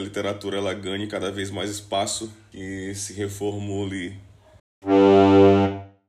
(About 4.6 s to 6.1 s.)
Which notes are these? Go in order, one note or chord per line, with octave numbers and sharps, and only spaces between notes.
G2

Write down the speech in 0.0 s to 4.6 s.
a literatura ela ganhe cada vez mais espaço e se reformule